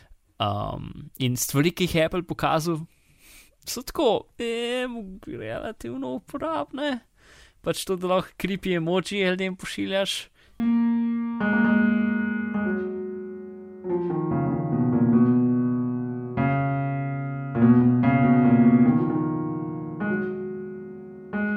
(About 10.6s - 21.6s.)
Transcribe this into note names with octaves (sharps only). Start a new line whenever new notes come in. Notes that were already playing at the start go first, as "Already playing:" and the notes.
Already playing: A#3
G#3
A#3
G#3
G#3
F#3
F#3
F3
D#3
C#3
C#3
D#3
B2
A#2
B2
C#3
A#2
B2
B2
C#3
B2
A#2
B2
D#3
F3
D#3
G#3
F#3
G#3